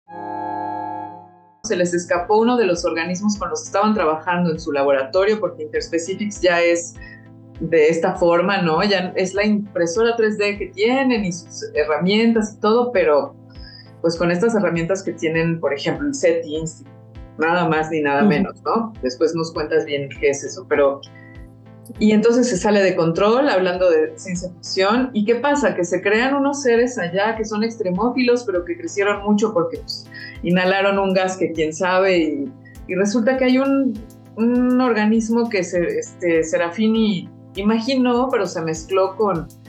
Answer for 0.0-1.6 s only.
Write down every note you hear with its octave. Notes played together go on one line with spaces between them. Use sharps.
G#2 F3 G#5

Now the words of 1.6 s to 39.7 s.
Se les escapó uno de los organismos con los que estaban trabajando en su laboratorio, porque Interspecifics ya es de esta forma, ¿no? Ya es la impresora 3D que tienen y sus herramientas y todo, pero pues con estas herramientas que tienen, por ejemplo, el SETI nada más ni nada menos, ¿no? Después nos cuentas bien qué es eso, pero y entonces se sale de control hablando de ciencia ficción. ¿Y qué pasa? Que se crean unos seres allá que son extremófilos, pero que crecieron mucho porque pues, inhalaron un gas que quién sabe. Y, resulta que hay un, un organismo que se, este, Serafini imaginó, pero se mezcló con